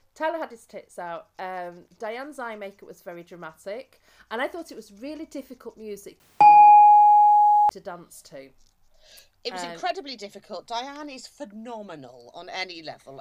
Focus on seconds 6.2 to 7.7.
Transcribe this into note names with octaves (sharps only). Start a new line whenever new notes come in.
G#5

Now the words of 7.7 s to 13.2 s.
to dance to. It was Um, incredibly difficult. Dianne is phenomenal on any level.